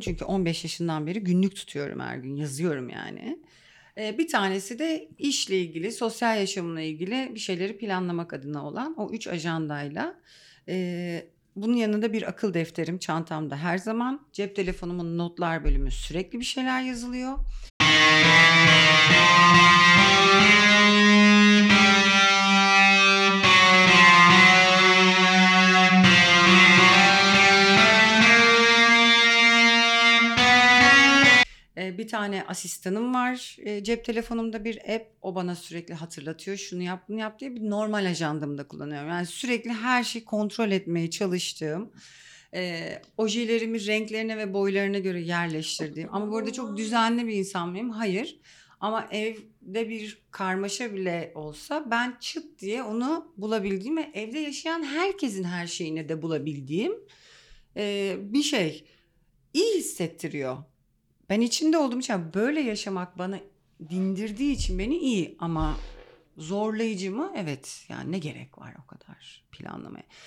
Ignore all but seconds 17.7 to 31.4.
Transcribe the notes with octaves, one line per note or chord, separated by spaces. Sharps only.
D#3
E3
D#3
F3
F3
G3
G#3
G3
F#3
F3
F#3
F3
F#3
F3
F#3
G3
G3
A3
A#3
B3
C#4
B3